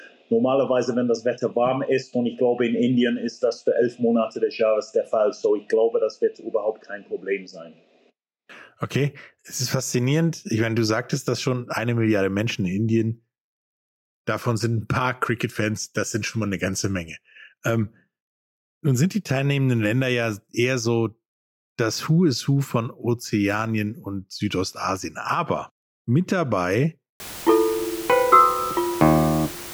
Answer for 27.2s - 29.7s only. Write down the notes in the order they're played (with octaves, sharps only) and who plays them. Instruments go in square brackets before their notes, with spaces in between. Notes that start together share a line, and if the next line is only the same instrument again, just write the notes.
[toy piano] E4 F4 A4
[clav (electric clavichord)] B4 [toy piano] C5 G5
[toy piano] F#4 D#6 E6
F4
[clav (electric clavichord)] D#2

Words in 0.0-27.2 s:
normalerweise, wenn das Wetter warm ist. Und ich glaube, in Indien ist das für elf Monate des Jahres der Fall. So, ich glaube, das wird überhaupt kein Problem sein. Okay, es ist faszinierend. Ich meine, du sagtest, dass schon eine Milliarde Menschen in Indien, davon sind ein paar Cricket-Fans, das sind schon mal eine ganze Menge. Ähm, nun sind die teilnehmenden Länder ja eher so das Who is Who von Ozeanien und Südostasien. Aber mit dabei